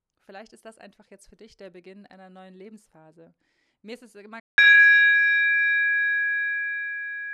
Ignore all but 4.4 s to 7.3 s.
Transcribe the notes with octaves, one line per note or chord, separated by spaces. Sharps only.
G#6 D7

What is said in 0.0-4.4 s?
vielleicht ist das einfach jetzt für dich der Beginn einer neuen Lebensphase mir ist es immer